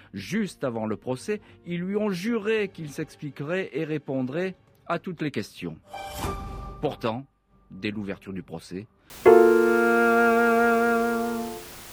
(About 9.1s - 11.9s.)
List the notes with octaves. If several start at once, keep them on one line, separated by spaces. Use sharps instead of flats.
A#3 F4 F#4 A4 A#4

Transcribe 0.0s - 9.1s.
Juste avant le procès, ils lui ont juré qu'il s'expliquerait et répondrait à toutes les questions. Pourtant, dès l'ouverture du procès,